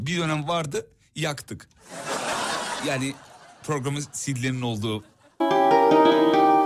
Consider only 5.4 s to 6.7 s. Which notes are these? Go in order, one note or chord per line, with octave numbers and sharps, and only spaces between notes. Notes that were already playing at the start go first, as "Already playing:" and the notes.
Already playing: C#4 E4
G4
A#4
D#4
E4
D#4
G4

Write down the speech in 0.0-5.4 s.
Bir dönem vardı yaktık. Yani programı CD'lerin olduğu